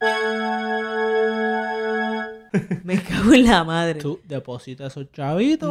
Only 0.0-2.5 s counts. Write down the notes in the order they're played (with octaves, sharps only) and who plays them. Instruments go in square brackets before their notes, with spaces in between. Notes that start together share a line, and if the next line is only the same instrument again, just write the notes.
[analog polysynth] A3 A4 F#5 G#6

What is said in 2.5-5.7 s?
Me cago en la madre. Tú depositas esos chavitos.